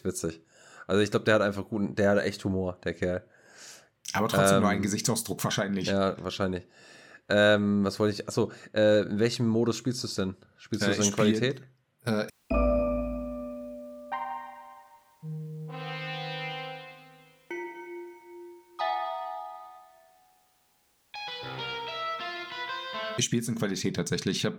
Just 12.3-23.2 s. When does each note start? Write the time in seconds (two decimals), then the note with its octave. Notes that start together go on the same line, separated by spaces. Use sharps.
12.50 A1 B3 D5 E5 D6 D#7
14.12 G5 A#5 C6
15.22 D#3
15.70 B3 C4
17.51 F4 C#7
18.79 E5 F#5 G#5 A#5 D#6
21.15 G#5
21.28 B4
21.43 C2
21.59 A#4
21.88 E5
22.20 F4
22.52 B4
22.69 C5
22.94 A3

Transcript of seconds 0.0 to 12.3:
witzig. Also ich glaube, der hat einfach guten, der hat echt Humor, der Kerl. Aber trotzdem ähm, nur einen Gesichtsausdruck wahrscheinlich. Ja, wahrscheinlich. Ähm, was wollte ich? Achso, äh, in welchem Modus spielst du es denn? Spielst du es in Qualität? Äh,